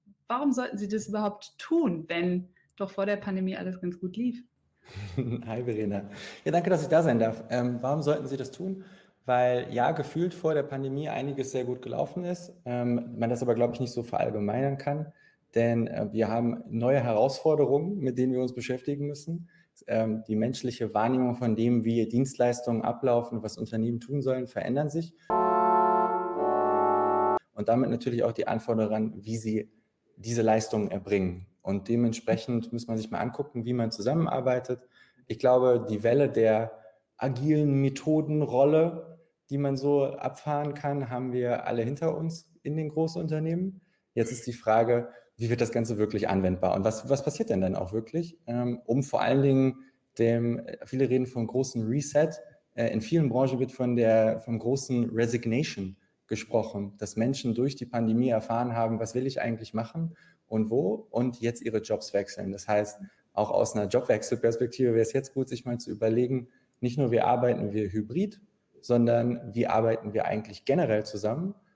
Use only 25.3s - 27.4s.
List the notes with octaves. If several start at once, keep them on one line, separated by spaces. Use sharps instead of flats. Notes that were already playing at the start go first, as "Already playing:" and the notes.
Already playing: F#3 A3 F4 A4
A2 G#3 D4 F#4 A4